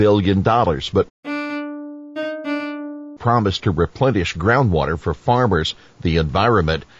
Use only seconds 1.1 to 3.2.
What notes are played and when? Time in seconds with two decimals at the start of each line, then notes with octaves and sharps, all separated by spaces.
1.26 D4
2.16 D#4
2.46 D4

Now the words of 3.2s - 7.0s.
promised to replenish groundwater for farmers, the environment,